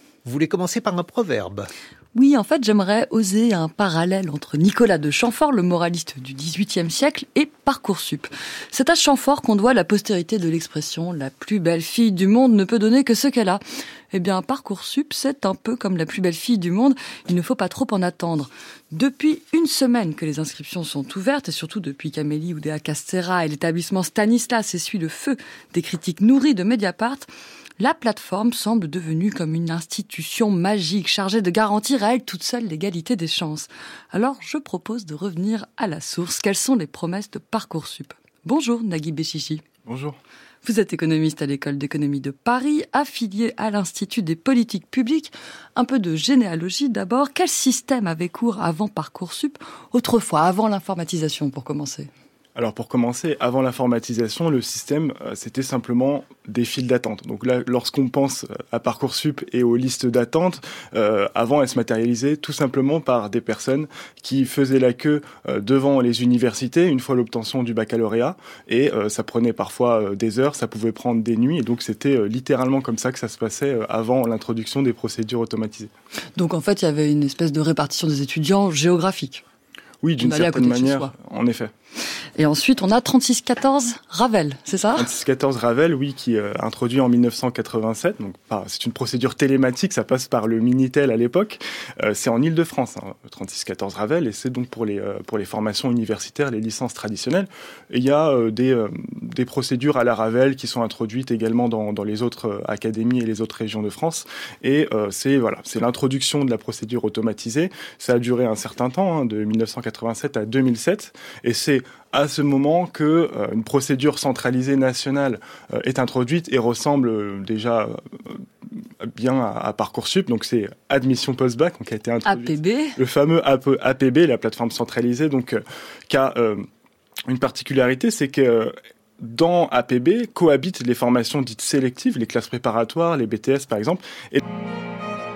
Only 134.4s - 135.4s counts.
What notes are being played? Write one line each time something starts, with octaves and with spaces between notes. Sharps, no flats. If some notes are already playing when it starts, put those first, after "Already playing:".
Already playing: A#2 F3 G#3
A#4
D#5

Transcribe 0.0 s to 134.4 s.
Vous voulez commencer par un proverbe Oui, en fait, j'aimerais oser un parallèle entre Nicolas de Chamfort, le moraliste du XVIIIe siècle, et Parcoursup. C'est à Chamfort qu'on doit la postérité de l'expression «la plus belle fille du monde ne peut donner que ce qu'elle a». Eh bien, Parcoursup, c'est un peu comme la plus belle fille du monde, il ne faut pas trop en attendre. Depuis une semaine que les inscriptions sont ouvertes, et surtout depuis qu'Amélie Oudéa Castera et l'établissement Stanislas essuient le feu des critiques nourries de Mediapart, la plateforme semble devenue comme une institution magique chargée de garantir à elle toute seule l'égalité des chances. Alors je propose de revenir à la source. Quelles sont les promesses de Parcoursup? Bonjour Nagui Béchichi. Bonjour. Vous êtes économiste à l'école d'économie de Paris, affilié à l'Institut des politiques publiques. Un peu de généalogie d'abord. Quel système avait cours avant Parcoursup Autrefois, avant l'informatisation pour commencer? Alors pour commencer, avant l'informatisation, le système, euh, c'était simplement des files d'attente. Donc là, lorsqu'on pense euh, à Parcoursup et aux listes d'attente, euh, avant, elles se matérialisaient tout simplement par des personnes qui faisaient la queue devant les universités une fois l'obtention du baccalauréat. Et ça prenait parfois des heures, ça pouvait prendre des nuits. Et donc c'était littéralement comme ça que ça se passait avant l'introduction des procédures automatisées. Donc en fait, il y avait une espèce de répartition des étudiants géographique. Oui, d'une certaine manière, en effet. Et ensuite, on a 3614 Ravel, c'est ça? 3614 Ravel, oui, qui est euh, introduit en 1987. Donc, c'est une procédure télématique, ça passe par le Minitel à l'époque. Euh, c'est en Ile-de-France, hein, 3614 Ravel, et c'est donc pour les, euh, pour les formations universitaires, les licences traditionnelles. Et il y a des, des procédures à la Ravel qui sont introduites également dans, dans les autres académies et les autres régions de France. Et c'est voilà, c'est l'introduction de la procédure automatisée. Ça a duré un certain temps, hein, de 1987 à 2007, et c'est à ce moment que euh, une procédure centralisée nationale euh, est introduite et ressemble euh, déjà bien à, Parcoursup. Donc c'est admission post-bac qui a été introduit. APB. Le fameux APB, la plateforme centralisée, donc qui a une particularité, c'est que dans APB cohabitent les formations dites sélectives, les classes préparatoires, les BTS par exemple, et